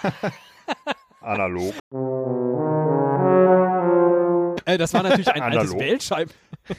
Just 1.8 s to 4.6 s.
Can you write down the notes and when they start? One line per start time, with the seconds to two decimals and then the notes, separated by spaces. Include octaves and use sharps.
1.93 C3
2.24 B2
2.55 D#3
2.86 C#3
3.17 F#3
3.48 F#3
3.79 F3
4.10 F3